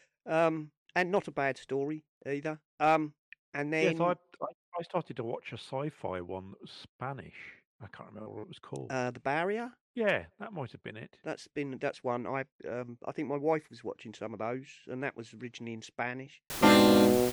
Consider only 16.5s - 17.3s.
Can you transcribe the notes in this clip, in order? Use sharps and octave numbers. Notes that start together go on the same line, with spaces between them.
G#2 B2 C4 D4 F4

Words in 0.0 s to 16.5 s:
Um, and not a bad story either. Um, and then yes, I, I started to watch a sci-fi one that was Spanish. I can't remember what it was called. uh, the barrier. Yeah, that might have been it. That's been that's one I um I think my wife was watching some of those, and that was originally in Spanish.